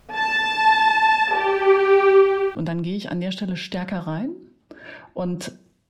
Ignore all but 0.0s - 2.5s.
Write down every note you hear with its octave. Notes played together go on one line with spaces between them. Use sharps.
A5
G4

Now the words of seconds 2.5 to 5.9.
Und dann gehe ich an der Stelle stärker rein und